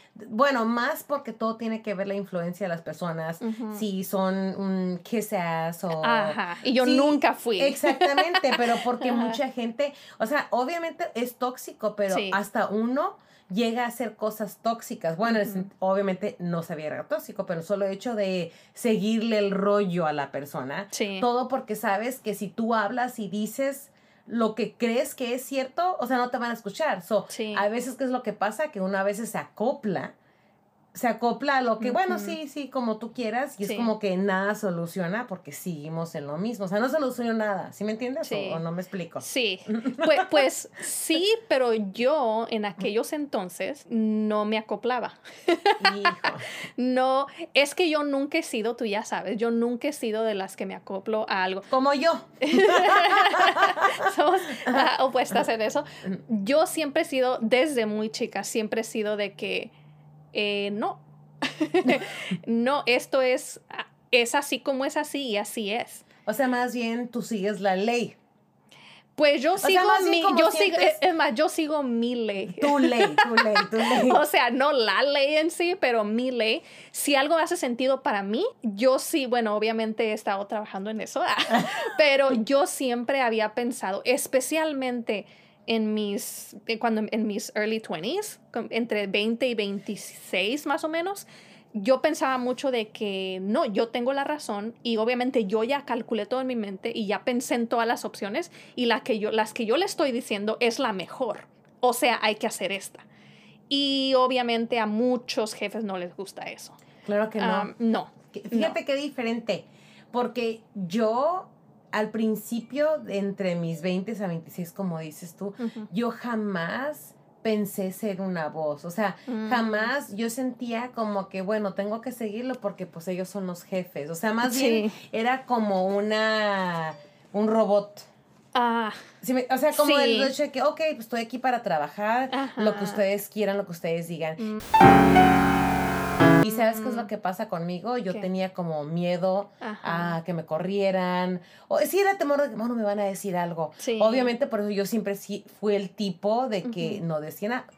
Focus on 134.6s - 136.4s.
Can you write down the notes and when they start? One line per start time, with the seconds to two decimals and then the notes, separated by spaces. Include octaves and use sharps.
134.74 A5
134.80 D2 C#3 F#3 G5
135.16 F#5
136.20 C#3 E3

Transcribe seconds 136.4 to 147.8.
Y sabes qué es lo mm. que pasa conmigo? Yo tenía como miedo a que me corrieran. O sí era temor de que, bueno, me van a decir algo. Obviamente, por eso yo siempre sí fui el tipo de que no decía nada.